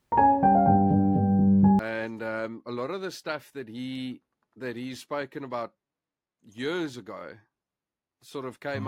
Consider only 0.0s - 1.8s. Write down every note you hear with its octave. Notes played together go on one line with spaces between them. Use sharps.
A#5
C#4 G#5
G3 G5
F5
G2 G5
G2
G2
G3
G3 G#5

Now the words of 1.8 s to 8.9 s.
and um, a lot of the stuff that he that he's spoken about years ago sort of came Mhm.